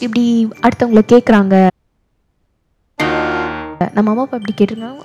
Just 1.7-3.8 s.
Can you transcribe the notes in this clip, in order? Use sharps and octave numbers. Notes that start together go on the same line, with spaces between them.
D#2 D#3 D4 F4 F#4 C7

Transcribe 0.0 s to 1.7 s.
இப்படி அடுத்தவங்கள கேட்குறாங்க